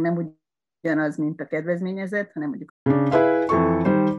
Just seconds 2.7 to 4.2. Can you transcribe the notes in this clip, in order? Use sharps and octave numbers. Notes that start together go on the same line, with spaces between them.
C#3 D4
E4 G#4 B4 E5 F5
F2 E3 A4 C#6
D#3 G3 C5